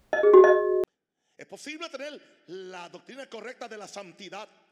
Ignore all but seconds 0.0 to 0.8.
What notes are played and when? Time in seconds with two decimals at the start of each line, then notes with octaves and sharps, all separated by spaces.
0.13 D#5
0.23 G#4
0.34 F#4
0.44 D#5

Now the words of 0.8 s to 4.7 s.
Es posible tener la doctrina correcta de la santidad,